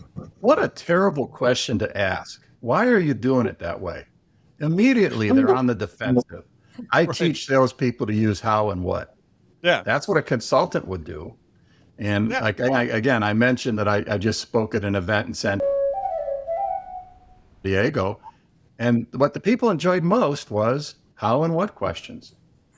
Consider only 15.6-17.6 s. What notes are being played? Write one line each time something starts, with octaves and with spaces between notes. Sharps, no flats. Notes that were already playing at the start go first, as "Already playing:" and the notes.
Already playing: C#5
G5
F#5
E5
D5
C#5
E5
G5
F#5